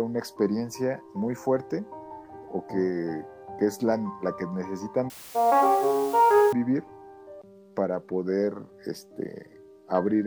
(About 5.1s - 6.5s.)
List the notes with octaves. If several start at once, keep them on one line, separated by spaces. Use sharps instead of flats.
A#3
C#4
G4
C#3
A#4
G#4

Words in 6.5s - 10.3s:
vivir para poder este, abrir